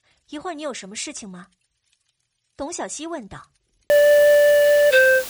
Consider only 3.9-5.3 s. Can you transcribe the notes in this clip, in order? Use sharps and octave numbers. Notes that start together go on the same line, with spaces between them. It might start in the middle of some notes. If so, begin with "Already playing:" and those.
Already playing: D5
C5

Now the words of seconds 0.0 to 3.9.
一会儿你有什么事情吗？董小希问道。